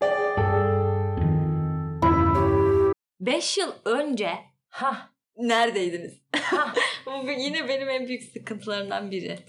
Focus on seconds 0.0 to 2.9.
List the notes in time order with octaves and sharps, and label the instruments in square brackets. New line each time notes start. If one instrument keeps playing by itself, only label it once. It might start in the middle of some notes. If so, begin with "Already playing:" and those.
[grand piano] G#4 D5 G5
[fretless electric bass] G2 [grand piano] G#4 A4 G5
[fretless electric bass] F2 D#3
[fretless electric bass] E2 G2 C#3 [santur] E4
[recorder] G4 [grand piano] C#5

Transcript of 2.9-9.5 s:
5 yıl önce Ha neredeydiniz? Bu yine benim en büyük sıkıntılarımdan biri.